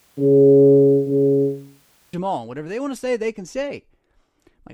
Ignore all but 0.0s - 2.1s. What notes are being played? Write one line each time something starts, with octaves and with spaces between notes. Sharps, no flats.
C#3
C#3